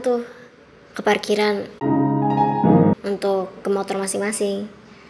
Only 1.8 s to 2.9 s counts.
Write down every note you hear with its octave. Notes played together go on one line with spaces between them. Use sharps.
C#3 G#3 D#4 A#5
G#5
A#5
G#5
G#2 F3 A#3 D#4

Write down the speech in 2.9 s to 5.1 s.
untuk ke motor masing-masing.